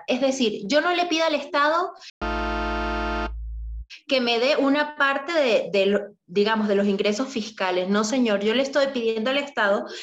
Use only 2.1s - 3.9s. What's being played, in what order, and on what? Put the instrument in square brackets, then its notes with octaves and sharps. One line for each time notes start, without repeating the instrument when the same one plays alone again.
[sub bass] A1 [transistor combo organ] A3 D#4 F4